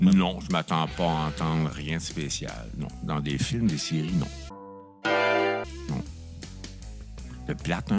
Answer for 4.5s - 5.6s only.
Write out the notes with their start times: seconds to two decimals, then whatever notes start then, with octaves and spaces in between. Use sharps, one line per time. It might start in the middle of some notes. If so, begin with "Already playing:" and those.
Already playing: G2
5.05 A2 E4 G4 B4 D5 F5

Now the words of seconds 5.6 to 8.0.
Non. C'est plate, hein?